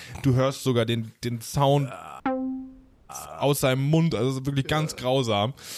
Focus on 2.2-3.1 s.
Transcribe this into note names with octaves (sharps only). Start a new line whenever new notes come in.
C4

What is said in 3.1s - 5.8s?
aus seinem Mund, also wirklich ganz grausam.